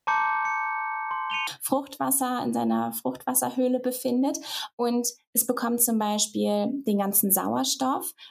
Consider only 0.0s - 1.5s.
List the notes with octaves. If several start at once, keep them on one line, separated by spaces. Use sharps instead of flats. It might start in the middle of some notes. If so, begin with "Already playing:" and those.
A5 A#5 C6 D6 G6 C#7
C#7
C6
C#7 D#7 F7 G7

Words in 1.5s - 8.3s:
Fruchtwasser, in seiner Fruchtwasserhöhle befindet. Und es bekommt zum Beispiel den ganzen Sauerstoff